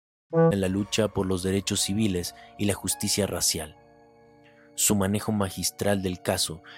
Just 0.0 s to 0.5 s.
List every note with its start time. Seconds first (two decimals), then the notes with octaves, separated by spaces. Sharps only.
0.33 E3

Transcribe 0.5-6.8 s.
en la lucha por los derechos civiles y la justicia racial. Su manejo magistral del caso